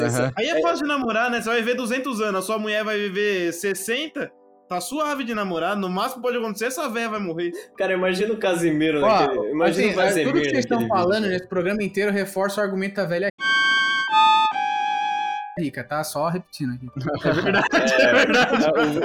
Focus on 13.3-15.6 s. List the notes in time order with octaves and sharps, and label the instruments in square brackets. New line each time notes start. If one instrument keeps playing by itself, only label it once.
[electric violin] C#6 G6
A5 D#6
G5 G#5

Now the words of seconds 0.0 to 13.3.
Aham. Aí é fácil de namorar, né? Você vai viver 200 anos, a sua mulher vai viver 60, tá suave de namorar. No máximo que pode acontecer, essa velha vai morrer. cara, imagina o Casimiro Ó, naquele. Imagina assim, o Casimiro. tudo que vocês estão falando vídeo. nesse programa inteiro reforça o argumento da velha